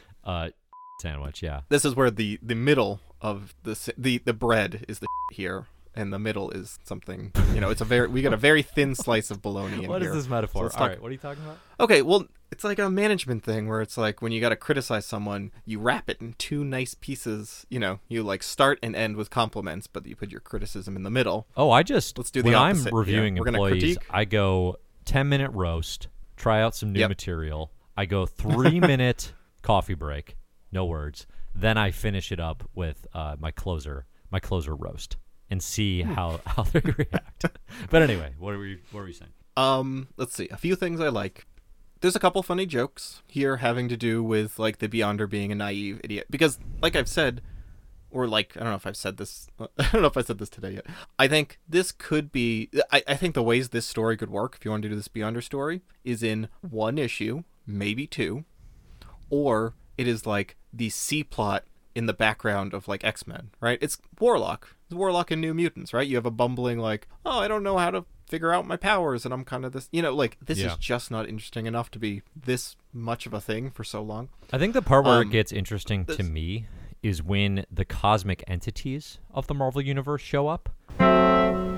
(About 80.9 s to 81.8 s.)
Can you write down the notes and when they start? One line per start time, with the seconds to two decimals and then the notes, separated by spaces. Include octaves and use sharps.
81.00 F#3 A3 C4 E5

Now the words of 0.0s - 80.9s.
Uh, sandwich, yeah. This is where the the middle of the the the bread is the here, and the middle is something. You know, it's a very we got a very thin slice of bologna in What is here. this metaphor? So talk- right, what are you talking about? Okay, well, it's like a management thing where it's like when you got to criticize someone, you wrap it in two nice pieces. You know, you like start and end with compliments, but you put your criticism in the middle. Oh, I just Let's do the when I'm reviewing employees. I go ten minute roast, try out some new Yep. material. I go three minute coffee break, no words. Then I finish it up with uh, my closer, my closer roast, and see Hmm. how how they react. but anyway, what were you what were you saying? Um, let's see. A few things I like. There's a couple funny jokes here having to do with like the Beyonder being a naive idiot because, like I've said, or like I don't know if I've said this. I don't know if I said this today yet. I think this could be. I, I think the ways this story could work, if you want to do this Beyonder story, is in one issue, maybe two, or it is like the C plot in the background of like X Men, right? It's Warlock. It's Warlock and New Mutants, right? You have a bumbling like, oh, I don't know how to figure out my powers, and I'm kind of this, you know, like this Yeah. is just not interesting enough to be this much of a thing for so long. I think the part where Um, it gets interesting to me is when the cosmic entities of the Marvel universe show up.